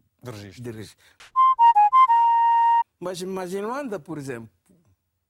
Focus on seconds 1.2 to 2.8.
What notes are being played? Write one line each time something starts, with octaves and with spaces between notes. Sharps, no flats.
C6
A#5
G#5
C6
A#5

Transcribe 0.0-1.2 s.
de registro. de registro.